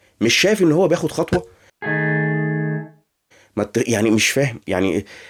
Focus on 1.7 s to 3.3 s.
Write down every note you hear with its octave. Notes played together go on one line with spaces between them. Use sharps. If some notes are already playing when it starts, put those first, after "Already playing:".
D#3 A3 G#4